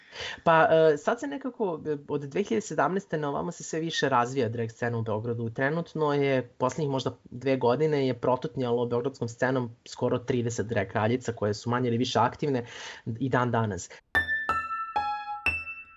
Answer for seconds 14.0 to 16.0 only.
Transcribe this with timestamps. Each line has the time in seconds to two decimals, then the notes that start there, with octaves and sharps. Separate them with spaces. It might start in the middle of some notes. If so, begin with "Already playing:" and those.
14.15 A6
14.49 E6
14.96 G#5
15.46 E7